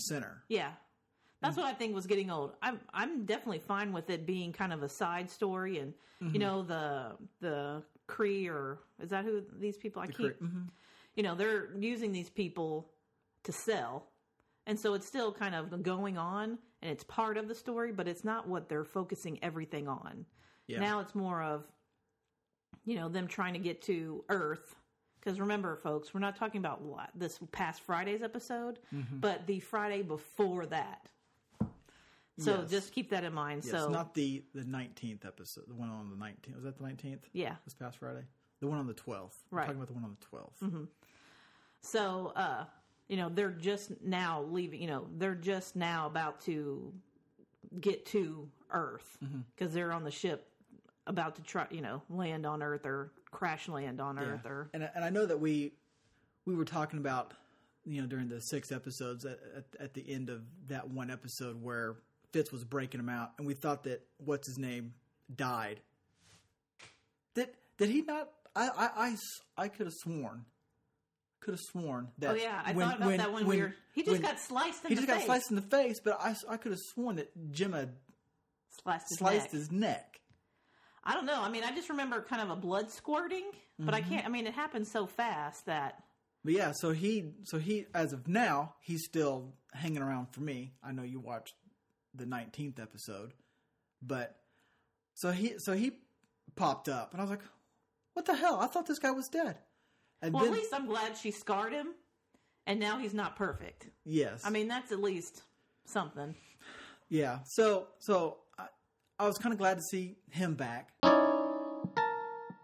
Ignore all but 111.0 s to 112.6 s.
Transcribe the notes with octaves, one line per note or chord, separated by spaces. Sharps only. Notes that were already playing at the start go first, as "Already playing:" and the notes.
C#4 D#4 E4 C#5 D5
A#4 A5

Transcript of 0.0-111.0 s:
center. Yeah. That's what I think was getting old. I'm I'm definitely fine with it being kind of a side story and Mm-hmm. you know the the Kree or is that who these people I keep Kree, mhm. you know they're using these people to sell. And so it's still kind of going on and it's part of the story but it's not what they're focusing everything on. Yeah. Now it's more of you know them trying to get to Earth because remember, folks, we're not talking about la- this past Friday's episode, Mm-hmm. but the Friday before that. So Yes. just keep that in mind. Yes, so not the the nineteenth episode. The one on the nineteenth. Was that the nineteenth? yeah, This past Friday. The one on the twelfth. Right. We're talking about the one on the 12th Mm-hmm. so uh, you know they're just now leaving. You know they're just now about to get to Earth because Mm-hmm. they're on the ship about to try, you know, land on Earth or crash land on Earth or And I- and I know that we we were talking about you know during the six episodes at, at, at the end of that one episode where Fitz was breaking him out, and we thought that what's his name died. Did did he not? I I I could have sworn. Could have sworn that. Oh yeah, I thought about that when, we were. He just when- got sliced in he the just face. got sliced in the face, but I, I could have sworn that Jim had sliced his sliced neck. his neck. I don't know. I mean, I just remember kind of a blood squirting, but I mm-hmm. can't. I mean, it happened so fast that But yeah, so he so he as of now he's still hanging around for me. I know you watched the nineteenth episode, but so he so he popped up, and I was like, "What the hell? I thought this guy was dead." And well, then at least I'm glad she scarred him, and now he's not perfect. yes, I mean, that's at least something. yeah. So so I, I was kind of glad to see him back,